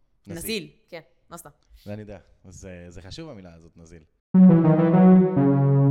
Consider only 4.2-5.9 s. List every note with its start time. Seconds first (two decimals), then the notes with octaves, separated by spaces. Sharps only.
4.34 F#3
4.49 E3
4.64 D#3
4.78 E3
4.93 F#3
5.36 C#3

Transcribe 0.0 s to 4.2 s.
נזיל, כן, לא סתם. זה אני יודע, זה, זה חשוב המילה הזאת, נזיל.